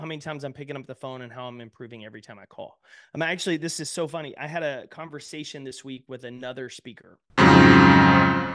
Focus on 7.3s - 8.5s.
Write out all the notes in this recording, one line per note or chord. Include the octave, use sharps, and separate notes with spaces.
F2 G#2 C#3 F3 F#3 C4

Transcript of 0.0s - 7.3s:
How many times I'm picking up the phone and how I'm improving every time I call. I'm actually, this is so funny. I had a conversation this week with another speaker.